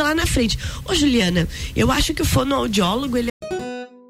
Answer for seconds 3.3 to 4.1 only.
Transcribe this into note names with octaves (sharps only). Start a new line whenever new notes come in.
D#5
F#4
B3